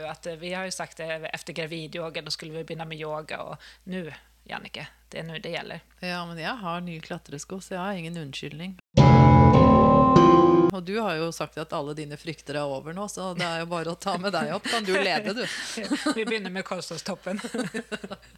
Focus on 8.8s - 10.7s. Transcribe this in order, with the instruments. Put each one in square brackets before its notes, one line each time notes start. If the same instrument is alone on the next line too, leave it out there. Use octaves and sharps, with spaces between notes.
[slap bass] F1 D2 A2 [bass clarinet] E3
[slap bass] D1 [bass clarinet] C4
[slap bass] E3 F3